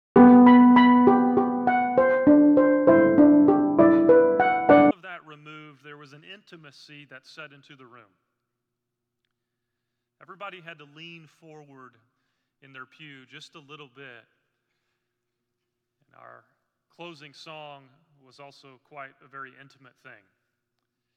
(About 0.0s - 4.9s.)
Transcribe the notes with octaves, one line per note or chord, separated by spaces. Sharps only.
B3 G4
B5
B5
G4
G4
F#5
C5
D4
C5
E4 C5
D4
G4
E4 D5
B4
F#5
D4 F#5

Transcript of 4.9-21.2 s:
of that removed, there was an intimacy that set into the room. Everybody had to lean forward in their pew just a little bit. And our closing song was also quite a very intimate thing.